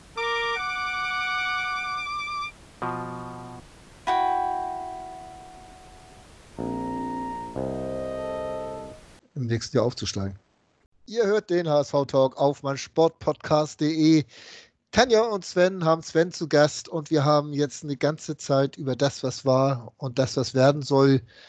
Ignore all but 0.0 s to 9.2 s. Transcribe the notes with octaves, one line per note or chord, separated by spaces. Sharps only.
A#4 D6
F#5
B2 F3
E4 F#4 G5
A#1 C4 A#5
C2 C5 D#5
A4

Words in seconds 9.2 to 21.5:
im nächsten Jahr aufzusteigen. Ihr hört den HSV-Talk auf meinsportpodcast.de. Tanja und Sven haben Sven zu Gast und wir haben jetzt eine ganze Zeit über das, was war und das, was werden soll,